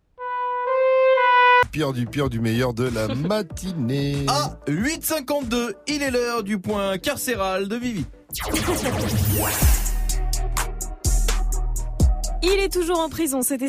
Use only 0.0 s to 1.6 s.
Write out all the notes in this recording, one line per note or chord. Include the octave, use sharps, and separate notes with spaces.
B4
C5
B4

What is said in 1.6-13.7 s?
pire du pire du meilleur de la matinée. À 8h52, il est l'heure du point carcéral de Vivi. Il est toujours en prison, c'était